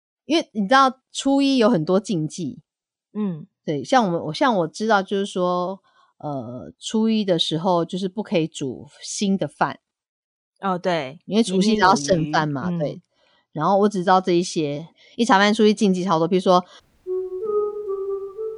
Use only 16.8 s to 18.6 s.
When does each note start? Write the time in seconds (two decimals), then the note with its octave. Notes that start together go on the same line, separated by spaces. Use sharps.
17.06 F#4
17.41 A4
17.47 G#4
17.86 G4
18.07 G4
18.37 A4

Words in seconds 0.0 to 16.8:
因为你知道初一有很多禁忌。嗯，对，像我们，我像我知道，就是说，呃，初一的时候就是不可以煮新的饭。哦，对，因为除夕要剩饭嘛。对。然后我只知道这一些，一查饭初一禁忌超多，比如说